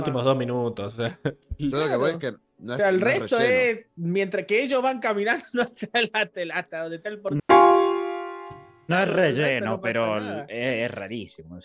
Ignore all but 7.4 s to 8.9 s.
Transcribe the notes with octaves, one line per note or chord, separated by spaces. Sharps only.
F4 G4 F5 G#5 C6 C#6